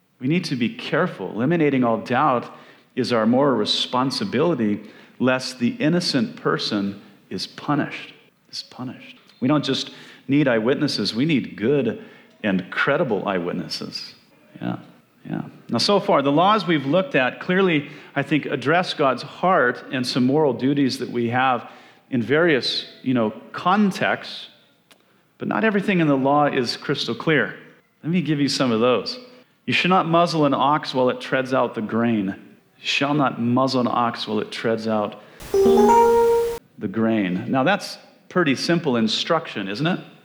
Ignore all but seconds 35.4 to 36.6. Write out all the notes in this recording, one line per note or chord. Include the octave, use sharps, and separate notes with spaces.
G4
A#3
G#4
A#4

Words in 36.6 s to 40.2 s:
the grain. Now, that's pretty simple instruction, isn't it?